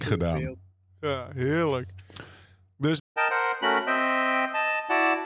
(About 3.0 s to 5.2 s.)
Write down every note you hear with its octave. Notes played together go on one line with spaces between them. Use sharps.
A#4 D#5 G5 A5
A#4 C5 F#5
A3 C#4 F#4 A#4 B5 F#6
C4 D#5 E5 G5
D#5 A5
E4 F#4 D5 F#5 A5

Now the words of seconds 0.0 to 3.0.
gedaan? Ja, heerlijk. Dus